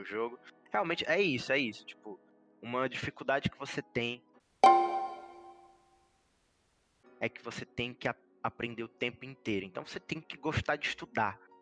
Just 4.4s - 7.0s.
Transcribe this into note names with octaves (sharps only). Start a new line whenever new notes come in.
F4 G5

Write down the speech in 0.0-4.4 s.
jogo. Realmente é isso, é isso, tipo, uma dificuldade que você tem